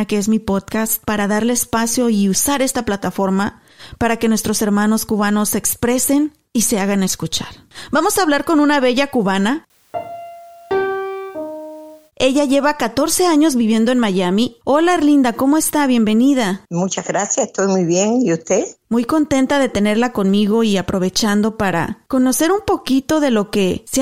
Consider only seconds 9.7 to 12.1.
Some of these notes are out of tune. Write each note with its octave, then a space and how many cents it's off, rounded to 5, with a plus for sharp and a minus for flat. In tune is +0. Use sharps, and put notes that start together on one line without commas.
F5 -35
G4 -25
D#4 -10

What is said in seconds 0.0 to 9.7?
que es mi podcast, para darle espacio y usar esta plataforma para que nuestros hermanos cubanos se expresen y se hagan escuchar. Vamos a hablar con una bella cubana.